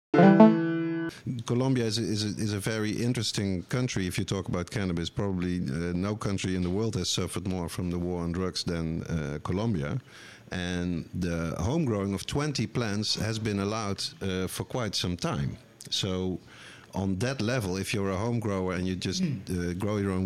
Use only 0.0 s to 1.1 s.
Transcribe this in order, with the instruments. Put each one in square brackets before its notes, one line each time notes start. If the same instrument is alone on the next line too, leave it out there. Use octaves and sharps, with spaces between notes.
[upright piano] D3
[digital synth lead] F3
[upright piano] E3 [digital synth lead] G3
[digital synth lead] A3